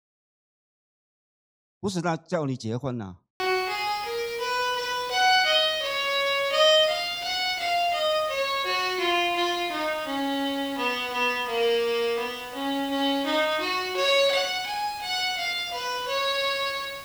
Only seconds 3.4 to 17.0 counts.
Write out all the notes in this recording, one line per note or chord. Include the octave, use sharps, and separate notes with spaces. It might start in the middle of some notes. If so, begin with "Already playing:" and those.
Already playing: F#4
G#4
A#4
B4
B4
F#5
D#5
C#5
D#5
F5
F#5
F5
D#5
C#5
F#4
F4
F4
D#4
C#4
B3
B3
A#3
B3
C#4
C#4
D#4
F#4
C#5
F#5
G#5
F#5
F5
B4
C#5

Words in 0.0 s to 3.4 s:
不是他叫你结婚呐，